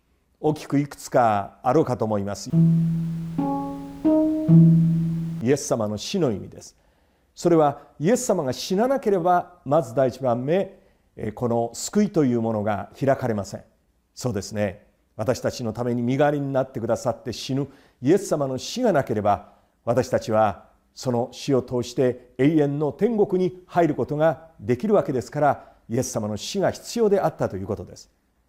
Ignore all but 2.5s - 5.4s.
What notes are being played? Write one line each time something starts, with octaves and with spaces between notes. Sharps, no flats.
E3
C#4
D#4
E3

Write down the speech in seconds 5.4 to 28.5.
イエス様の死の意味です。それはイエス様が死ななければまず第一番目この救いというものが開かれません。そうですね。私たちのために身代わりになってくださって死ぬ。イエス様の死がなければ私たちはその死を通して永遠の天国に入ることができるわけですからイエス様の死が必要であったということです。